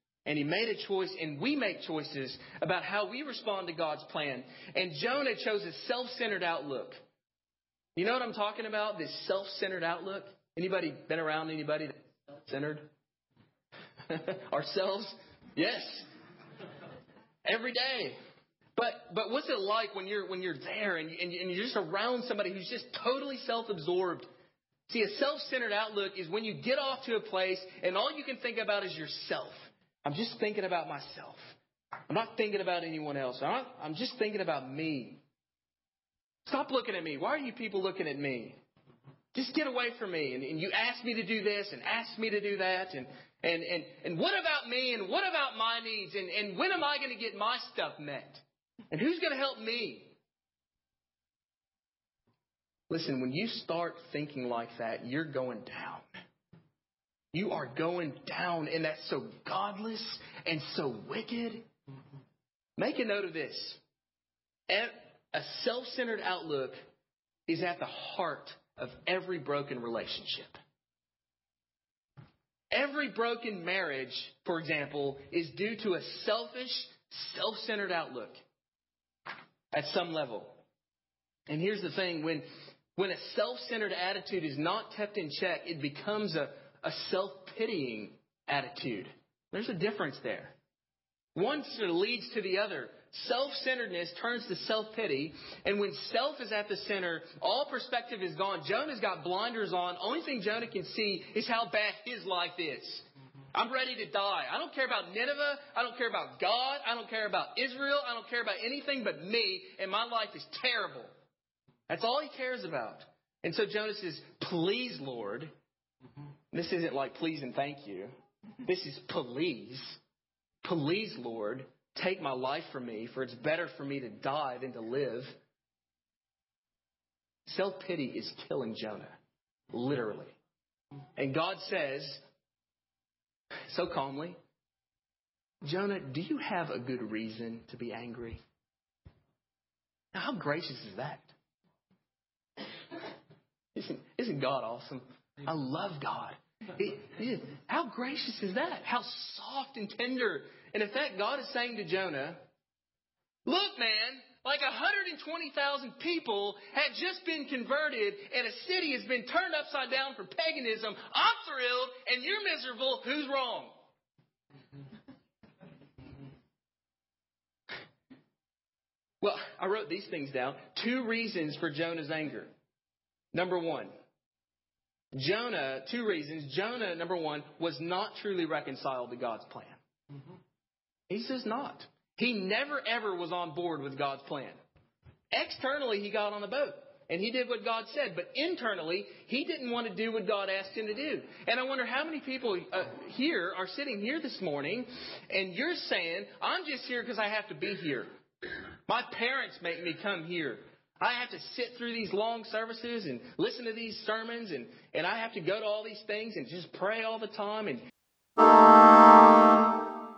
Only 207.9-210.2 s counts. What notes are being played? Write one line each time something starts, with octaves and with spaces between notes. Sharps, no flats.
A3 A#3 D#4 G4 A4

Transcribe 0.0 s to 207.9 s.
And he made a choice, and we make choices about how we respond to God's plan. And Jonah chose a self-centered outlook. You know what I'm talking about? This self-centered outlook? Anybody been around anybody that's self-centered? Ourselves? Yes every day. But but what's it like when you're when you're there and, and, and you're just around somebody who's just totally self-absorbed? See, a self-centered outlook is when you get off to a place and all you can think about is yourself. I'm just thinking about myself. I'm not thinking about anyone else. I'm, not, I'm just thinking about me. Stop looking at me. Why are you people looking at me? Just get away from me. And, and you ask me to do this and ask me to do that. And, and, and, and what about me? And what about my needs? And, and when am I going to get my stuff met? And who's going to help me? Listen, when you start thinking like that, you're going down. You are going down, and that's so godless and so wicked. Make a note of this. A self centered outlook is at the heart of every broken relationship. Every broken marriage, for example, is due to a selfish, self centered outlook at some level. And here's the thing when, when a self centered attitude is not kept in check, it becomes a, a self pitying attitude. There's a difference there. One sort leads to the other. Self centeredness turns to self pity, and when self is at the center, all perspective is gone. Jonah's got blinders on. Only thing Jonah can see is how bad his life is. I'm ready to die. I don't care about Nineveh. I don't care about God. I don't care about Israel. I don't care about anything but me, and my life is terrible. That's all he cares about. And so Jonah says, Please, Lord. This isn't like please and thank you. This is please. Please, Lord, take my life from me, for it's better for me to die than to live. Self pity is killing Jonah, literally. And God says, so calmly, Jonah, do you have a good reason to be angry? Now, how gracious is that? Isn't, isn't God awesome? I love God. How gracious is that? How soft and tender. And in fact, God is saying to Jonah, Look, man, like 120,000 people had just been converted and a city has been turned upside down for paganism. I'm thrilled and you're miserable. Who's wrong? Well, I wrote these things down. Two reasons for Jonah's anger. Number one, Jonah, two reasons. Jonah, number one, was not truly reconciled to God's plan. Mm-hmm. He says not. He never ever was on board with God's plan. Externally, he got on the boat and he did what God said, but internally, he didn't want to do what God asked him to do. And I wonder how many people uh, here are sitting here this morning and you're saying, I'm just here because I have to be here. My parents make me come here. I have to sit through these long services and listen to these sermons and, and I have to go to all these things and just pray all the time and,